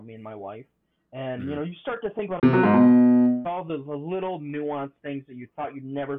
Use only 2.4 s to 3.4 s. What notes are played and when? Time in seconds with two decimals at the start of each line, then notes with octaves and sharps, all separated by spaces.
2.43 C3
2.53 F#3
2.63 G#2
2.73 B2